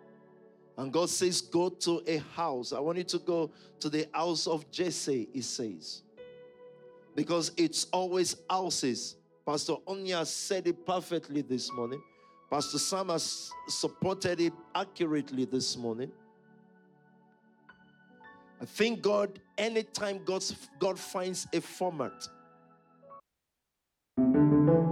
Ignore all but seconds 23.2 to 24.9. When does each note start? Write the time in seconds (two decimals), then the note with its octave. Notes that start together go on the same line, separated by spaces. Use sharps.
24.17 C3
24.34 D3
24.51 D3
24.67 E3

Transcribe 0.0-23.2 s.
And God says, Go to a house. I want you to go to the house of Jesse, he says. Because it's always houses. Pastor Onya said it perfectly this morning. Pastor Sam has supported it accurately this morning. I think God, anytime God's, God finds a format